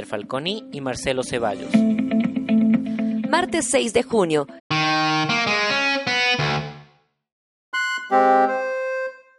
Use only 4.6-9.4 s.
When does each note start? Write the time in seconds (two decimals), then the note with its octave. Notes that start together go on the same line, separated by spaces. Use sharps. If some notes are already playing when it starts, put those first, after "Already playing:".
4.71 D#3
5.29 A#3
5.47 G#3
5.70 C#4
6.07 B3
6.39 D2
7.74 C6 F#6
8.11 G#3 C4 G4
8.48 C5